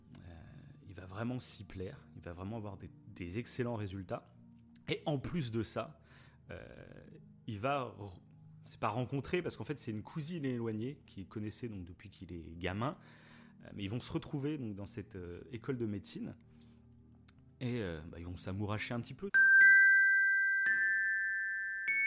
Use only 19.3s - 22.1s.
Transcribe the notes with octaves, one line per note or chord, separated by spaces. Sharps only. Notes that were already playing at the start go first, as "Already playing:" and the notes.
G6
B6
A6
C#7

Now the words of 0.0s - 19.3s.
Euh, il va vraiment s'y plaire. Il va vraiment avoir des, excellents résultats. Et en plus de ça, euh, il va c'est pas rencontré parce qu'en fait c'est une cousine éloignée qu'il connaissait donc depuis qu'il est gamin. Mais ils vont se retrouver donc dans cette école de médecine et euh, bah, ils vont s'amouracher un petit peu.